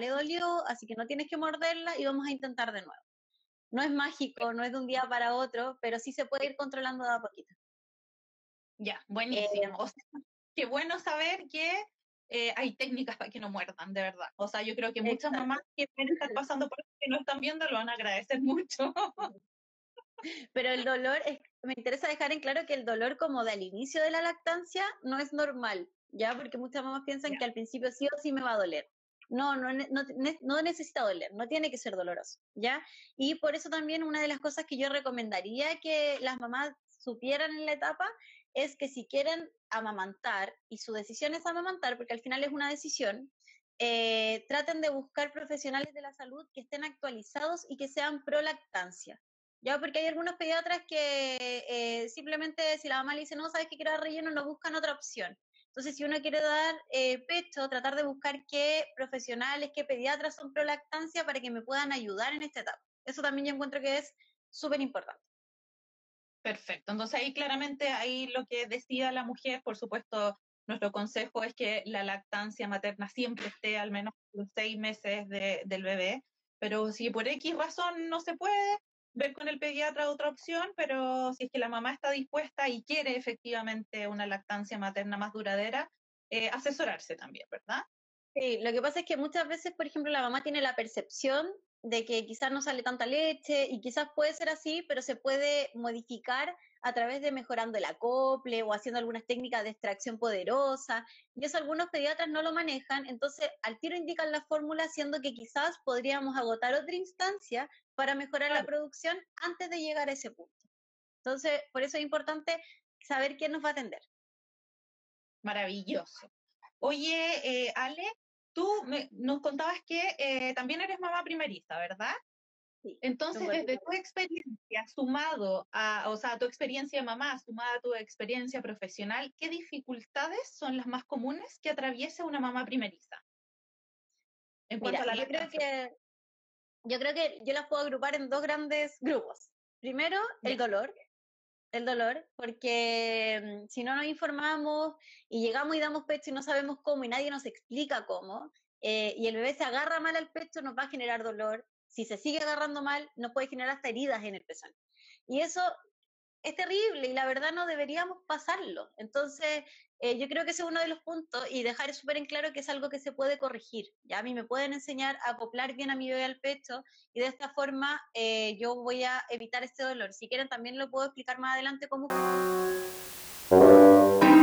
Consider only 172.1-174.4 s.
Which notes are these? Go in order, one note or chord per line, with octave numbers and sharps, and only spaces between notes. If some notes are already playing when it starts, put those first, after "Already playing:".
Already playing: F#3 C4 F#4 C5 D#5
F#2
G2
G3 C4 D#4 G4